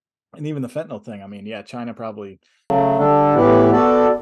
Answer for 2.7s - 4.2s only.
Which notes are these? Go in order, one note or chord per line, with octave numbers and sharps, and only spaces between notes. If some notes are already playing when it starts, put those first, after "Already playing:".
Already playing: C#3 F#3 A3
D3 G3 D4 A4
A2 E3 B3 E4 G4
B3 F#4 A4 D5